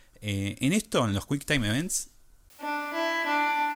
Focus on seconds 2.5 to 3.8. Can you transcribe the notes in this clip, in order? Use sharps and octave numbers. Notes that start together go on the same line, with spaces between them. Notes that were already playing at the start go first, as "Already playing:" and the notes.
D4
E4
D4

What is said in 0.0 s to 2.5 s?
eh, en esto, en los Quick Time Events,